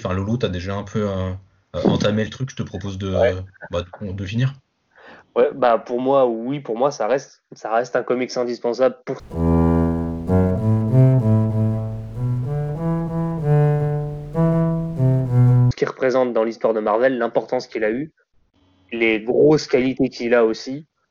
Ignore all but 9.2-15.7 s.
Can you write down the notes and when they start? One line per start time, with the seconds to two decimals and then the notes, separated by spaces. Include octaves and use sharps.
9.34 E2
10.28 F#2
10.59 A2
10.91 C3
11.22 A2
11.53 A2
12.16 B2
12.47 D3
12.78 E3
13.10 E3
13.41 D3
14.35 E3
14.97 C3
15.29 B2